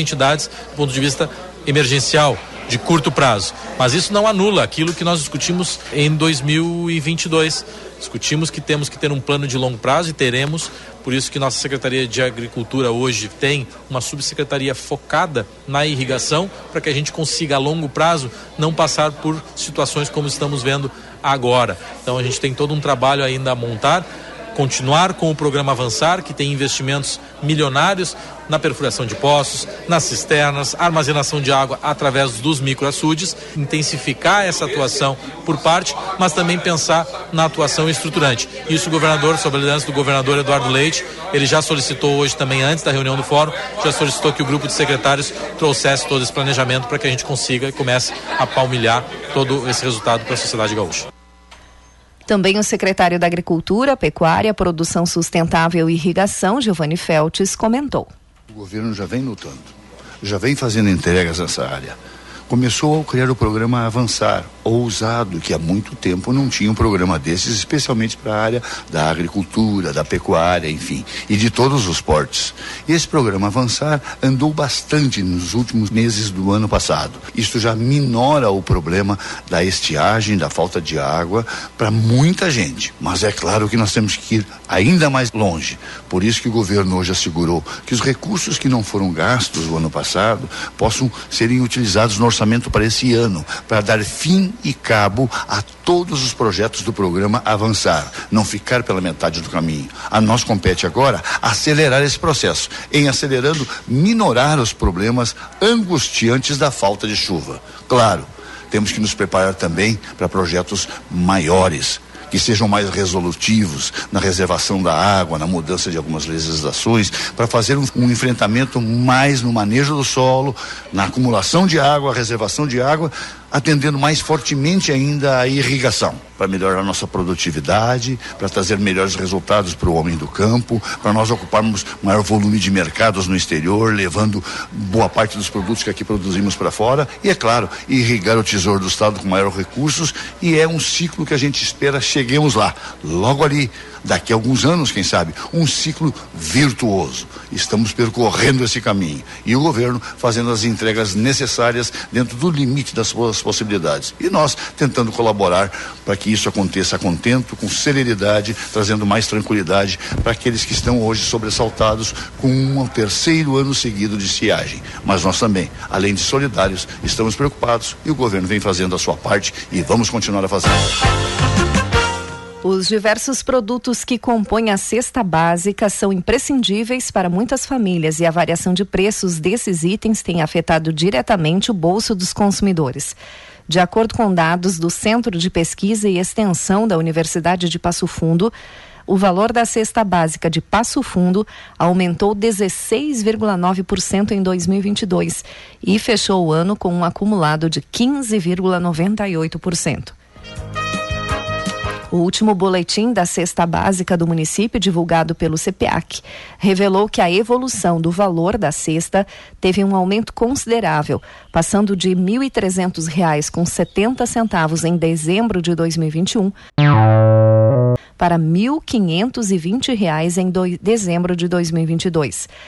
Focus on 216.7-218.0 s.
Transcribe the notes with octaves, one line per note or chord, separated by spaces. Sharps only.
D3
A2
C#3
B2